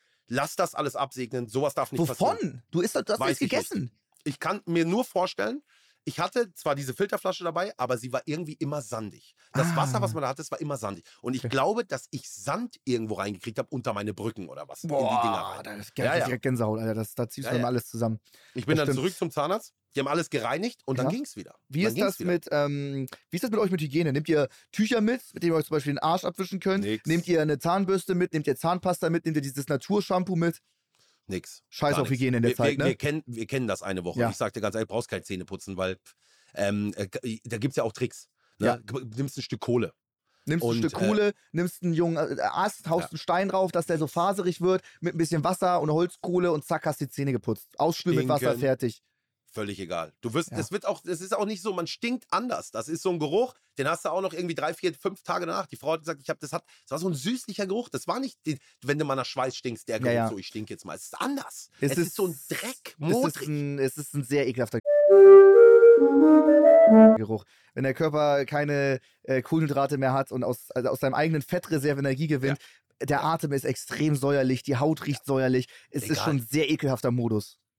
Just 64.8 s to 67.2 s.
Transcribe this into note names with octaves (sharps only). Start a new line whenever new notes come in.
D5
G4
A#4
A#4
C#4
D#4
D5
E5
A3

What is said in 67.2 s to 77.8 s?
Geruch. Wenn der Körper keine äh, Kohlenhydrate mehr hat und aus, also aus seinem eigenen Fettreserve Energie gewinnt, der Atem ist extrem säuerlich, die Haut riecht säuerlich. Es ist Egal. schon ein sehr ekelhafter Modus.